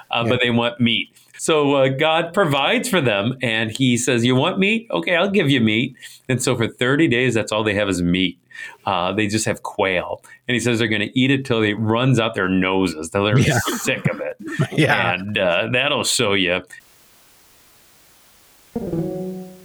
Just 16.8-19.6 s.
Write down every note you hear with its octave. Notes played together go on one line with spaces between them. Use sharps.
A#3
G3
F3
E3
F#3